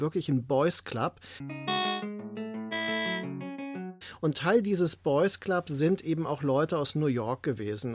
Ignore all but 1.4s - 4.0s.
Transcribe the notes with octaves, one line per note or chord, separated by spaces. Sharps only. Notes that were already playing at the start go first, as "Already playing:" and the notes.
Already playing: C#3
D#4
G#3 F#4
G#3
G#3
A2
A3
A2
A2 E4
A3
F#3
C#3
C#4
C#4
F#3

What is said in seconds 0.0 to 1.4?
wirklich einen Boys Club.